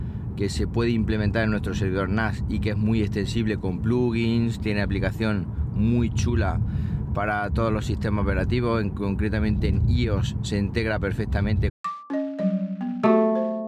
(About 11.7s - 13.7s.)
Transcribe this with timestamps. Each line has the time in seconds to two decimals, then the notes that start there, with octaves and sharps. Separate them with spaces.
11.84 D6
12.10 C#4 D#5
12.39 F#3 G3 D#5
12.81 B3
13.03 A3 F#4 G4 A4
13.35 C5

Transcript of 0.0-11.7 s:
que se puede implementar en nuestro servidor NAS y que es muy extensible con plugins tiene aplicación muy chula para todos los sistemas operativos en, concretamente en iOS se integra perfectamente